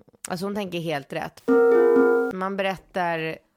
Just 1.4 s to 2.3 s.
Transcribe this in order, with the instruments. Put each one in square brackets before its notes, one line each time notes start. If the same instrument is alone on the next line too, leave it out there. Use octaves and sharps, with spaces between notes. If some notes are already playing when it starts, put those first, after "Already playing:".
[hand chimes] C4 A#4
F4 G#4
C4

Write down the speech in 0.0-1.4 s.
alltså hon tänker helt rätt.